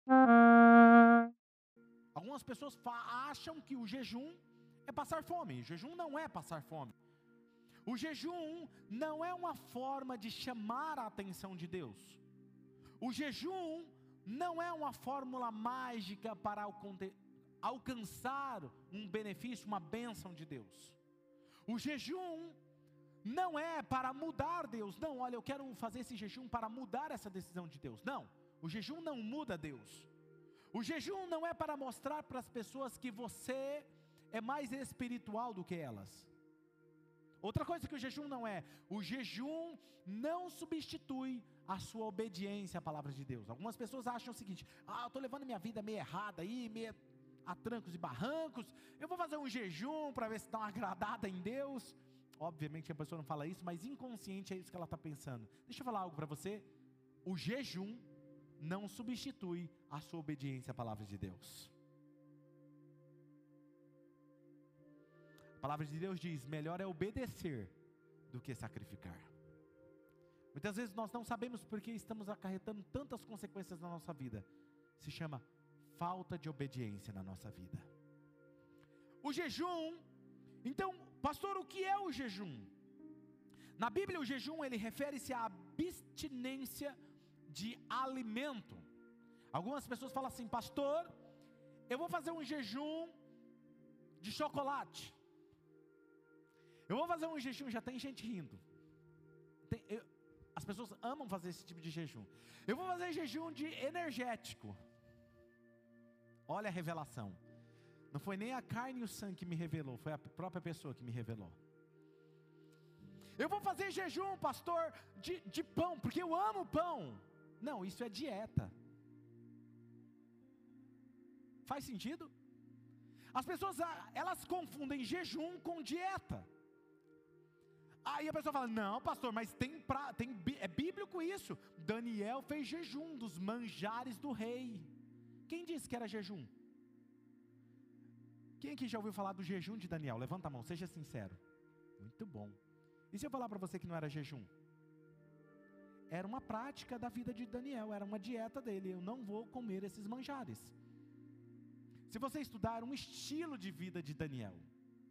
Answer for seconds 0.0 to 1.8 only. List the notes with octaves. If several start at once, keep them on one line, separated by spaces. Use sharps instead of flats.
C4
A#3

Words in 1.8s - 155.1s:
Algumas pessoas acham que o jejum é passar fome. O jejum não é passar fome. O jejum não é uma forma de chamar a atenção de Deus. O jejum não é uma fórmula mágica para alcançar um benefício, uma bênção de Deus. O jejum não é para mudar Deus. Não, olha, eu quero fazer esse jejum para mudar essa decisão de Deus. Não, o jejum não muda Deus. O jejum não é para mostrar para as pessoas que você é mais espiritual do que elas. Outra coisa que o jejum não é, o jejum não substitui a sua obediência à palavra de Deus. Algumas pessoas acham o seguinte: ah, eu estou levando minha vida meio errada aí, meio a trancos e barrancos, eu vou fazer um jejum para ver se uma agradada em Deus. Obviamente a pessoa não fala isso, mas inconsciente é isso que ela está pensando. Deixa eu falar algo para você: o jejum não substitui a sua obediência à palavra de Deus. Palavra de Deus diz: melhor é obedecer do que sacrificar. Muitas vezes nós não sabemos porque estamos acarretando tantas consequências na nossa vida. Se chama falta de obediência na nossa vida. O jejum, então, Pastor, o que é o jejum? Na Bíblia, o jejum ele refere-se à abstinência de alimento. Algumas pessoas falam assim, pastor, eu vou fazer um jejum de chocolate. Eu vou fazer um jejum, já tem gente rindo. Tem, eu, as pessoas amam fazer esse tipo de jejum. Eu vou fazer jejum de energético. Olha a revelação. Não foi nem a carne e o sangue que me revelou, foi a própria pessoa que me revelou. Eu vou fazer jejum, pastor, de, de pão, porque eu amo pão. Não, isso é dieta. Faz sentido? As pessoas, elas confundem jejum com dieta. Aí a pessoa fala: Não, pastor, mas tem, pra, tem é bíblico isso. Daniel fez jejum dos manjares do rei. Quem disse que era jejum? Quem aqui já ouviu falar do jejum de Daniel? Levanta a mão, seja sincero. Muito bom. E se eu falar para você que não era jejum? Era uma prática da vida de Daniel, era uma dieta dele. Eu não vou comer esses manjares. Se você estudar, um estilo de vida de Daniel.